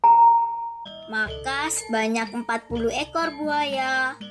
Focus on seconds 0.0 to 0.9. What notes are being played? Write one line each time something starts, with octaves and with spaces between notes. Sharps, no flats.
A#5